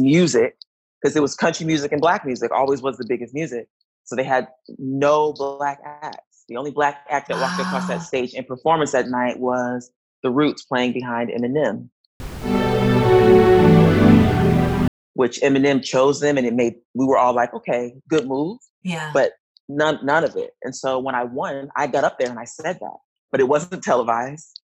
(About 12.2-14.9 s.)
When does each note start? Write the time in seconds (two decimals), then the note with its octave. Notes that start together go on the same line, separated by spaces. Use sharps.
12.40 B2 G3 A4
12.97 A2 F#3 A3 F#4
13.54 G2 E3 A3 D4
13.83 B3
14.11 E2 B2 G3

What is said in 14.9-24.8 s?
which Eminem chose them, and it made we were all like, okay, good move. Yeah. But none none of it. And so when I won, I got up there and I said that, but it wasn't televised,